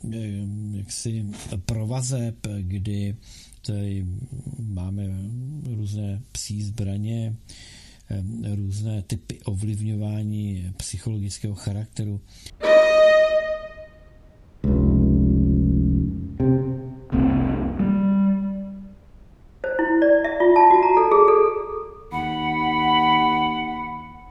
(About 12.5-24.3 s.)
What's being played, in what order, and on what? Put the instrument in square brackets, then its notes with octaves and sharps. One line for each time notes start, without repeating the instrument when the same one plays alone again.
[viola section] D#5
[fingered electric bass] F1 C#2
C3
F1 C2 A#3 C4
G3
[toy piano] C5
E4
D5
E5
F4
A5
F#4
A#5
A4
G#4
A4
[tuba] D#2 [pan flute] F#5 [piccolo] B5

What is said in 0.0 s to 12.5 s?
eh, jaksi provazeb, kdy tady máme různé psí zbraně, různé typy ovlivňování psychologického charakteru,